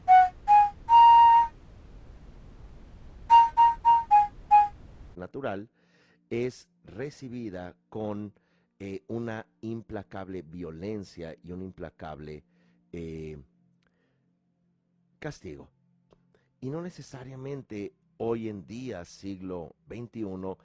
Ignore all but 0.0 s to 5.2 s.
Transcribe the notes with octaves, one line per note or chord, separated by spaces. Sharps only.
F#5
G#5
A#5
A#5
A#5
A#5
G#5
G#5